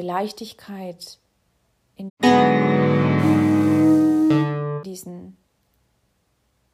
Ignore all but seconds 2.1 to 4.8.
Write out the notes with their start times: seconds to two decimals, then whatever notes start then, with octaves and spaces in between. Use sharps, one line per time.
2.23 G#2 D3 F#3 B3 G#4 A#6
3.20 D#4
4.30 D3